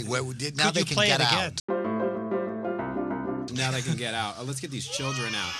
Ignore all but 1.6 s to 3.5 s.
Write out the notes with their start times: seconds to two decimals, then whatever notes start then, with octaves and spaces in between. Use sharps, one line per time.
1.68 G3 F4 C5
1.84 A2
2.00 G3 F4 C5
2.15 A2
2.31 G3 F4 C5
2.46 A2
2.63 G3 F4 C5
2.79 C2
2.94 C3 G3 D4 F4
3.10 C2
3.25 C3 G3 D4 F4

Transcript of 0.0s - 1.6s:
Well, did- now Could they can get out.